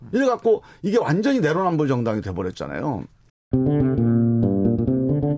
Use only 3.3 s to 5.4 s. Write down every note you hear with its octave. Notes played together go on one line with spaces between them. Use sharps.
C3
D3
C3
A#2
G2
A#2
A#2
C3
D3
D3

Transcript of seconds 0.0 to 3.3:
이래갖고 이게 완전히 내로남불 정당이 돼버렸잖아요.